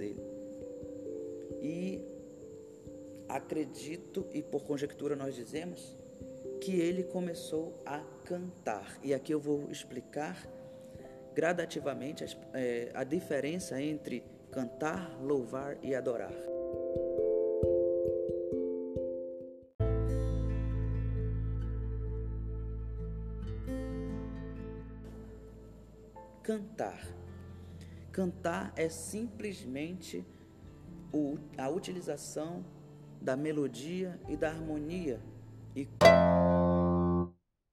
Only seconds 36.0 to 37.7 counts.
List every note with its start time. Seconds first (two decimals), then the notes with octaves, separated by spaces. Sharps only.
36.01 F2 E5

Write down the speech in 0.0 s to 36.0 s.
dele. E acredito, e por conjectura nós dizemos, que ele começou a cantar. E aqui eu vou explicar gradativamente é, a diferença entre cantar, louvar e adorar. Cantar. Cantar é simplesmente a utilização da melodia e da harmonia e,